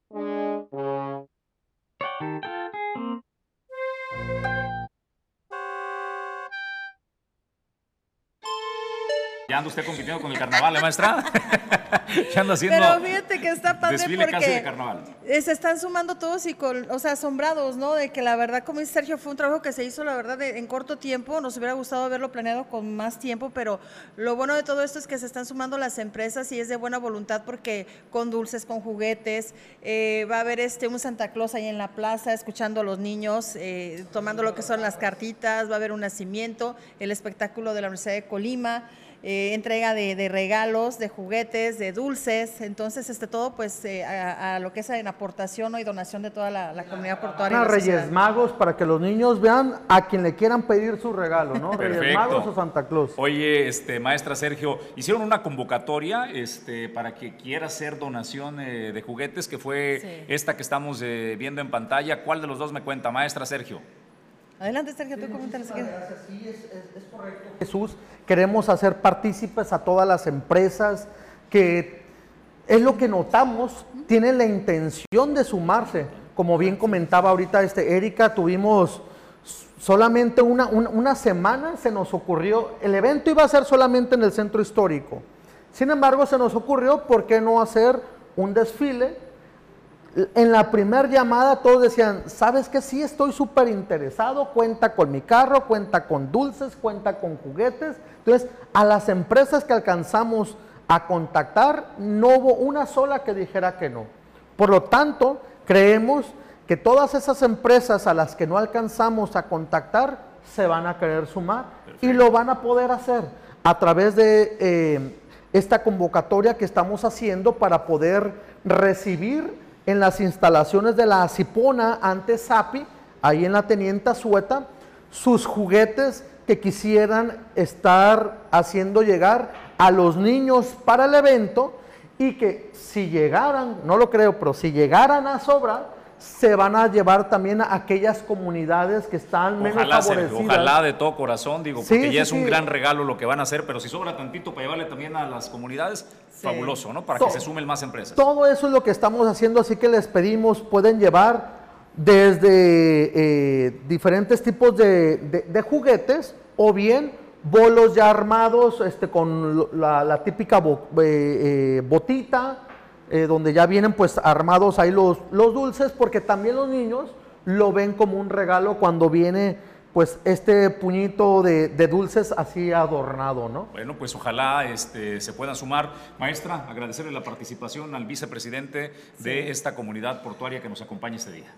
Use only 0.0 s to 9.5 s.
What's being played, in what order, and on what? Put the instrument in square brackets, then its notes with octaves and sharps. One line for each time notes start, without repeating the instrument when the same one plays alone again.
[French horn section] G#3 D4
C#3
[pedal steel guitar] C#5 D5 F#5 G5
D#3 G4 A4
F4 A4 G5
G#4
A#3 C4
[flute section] C5
[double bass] A#1
[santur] G5
[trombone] G4 [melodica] C5 C#5 F#5
[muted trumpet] G5
[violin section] A4 A#4 [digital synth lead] C6
[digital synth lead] D5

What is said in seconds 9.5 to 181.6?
Ya anda usted compitiendo con el carnaval, ¿eh, maestra? ya anda haciendo Pero fíjate que está padre porque casi de carnaval. se están sumando todos y con, o sea, asombrados, ¿no? De que la verdad, como dice Sergio, fue un trabajo que se hizo, la verdad, de- en corto tiempo. Nos hubiera gustado haberlo planeado con más tiempo, pero lo bueno de todo esto es que se están sumando las empresas y es de buena voluntad porque con dulces, con juguetes, eh, va a haber este un Santa Claus ahí en la plaza, escuchando a los niños, eh, tomando lo que son las cartitas, va a haber un nacimiento, el espectáculo de la Universidad de Colima. eh, entrega de, regalos, de juguetes, de dulces, entonces este todo pues eh, a, lo que es en aportación y donación de toda la, comunidad portuaria. Reyes Magos para que los niños vean a quien le quieran pedir su regalo, ¿no? Reyes Magos o Santa Claus. Oye, este, maestra Sergio, hicieron una convocatoria este, para que quiera hacer donación eh, de juguetes, que fue esta que estamos viendo en pantalla. ¿Cuál de los dos me cuenta, maestra Sergio? Adelante, Sergio, tú coméntales. Sí, es, correcto. Jesús, queremos hacer partícipes a todas las empresas que es lo que notamos, tienen la intención de sumarse. Como bien comentaba ahorita este Erika, tuvimos solamente una, una, semana, se nos ocurrió, el evento iba a ser solamente en el centro histórico. Sin embargo, se nos ocurrió, ¿por qué no hacer un desfile en la primera llamada todos decían, ¿sabes que Sí, estoy súper interesado, cuenta con mi carro, cuenta con dulces, cuenta con juguetes. Entonces, a las empresas que alcanzamos a contactar, no hubo una sola que dijera que no. Por lo tanto, creemos que todas esas empresas a las que no alcanzamos a contactar se van a querer sumar y lo van a poder hacer a través de eh, esta convocatoria que estamos haciendo para poder recibir en las instalaciones de la Cipona, antes SAPI, ahí en la Tenienta Sueta, sus juguetes que quisieran estar haciendo llegar a los niños para el evento y que si llegaran, no lo creo, pero si llegaran a sobrar, se van a llevar también a aquellas comunidades que están menos ojalá, favorecidas. ojalá de todo corazón, digo, porque ya es un gran regalo lo que van a hacer, pero si sobra tantito para llevarle también a las comunidades, fabuloso, ¿no? Para que se sumen más empresas. Todo eso es lo que estamos haciendo, así que les pedimos, pueden llevar desde eh, diferentes tipos de, juguetes o bien bolos ya armados este, con la, típica eh, eh, botita, donde ya vienen pues armados ahí los, los dulces, porque también los niños lo ven como un regalo cuando viene pues este puñito de, dulces así adornado, ¿no? Bueno, pues ojalá este, se pueda sumar. Maestra, agradecerle la participación al vicepresidente de esta comunidad portuaria que nos acompaña este día.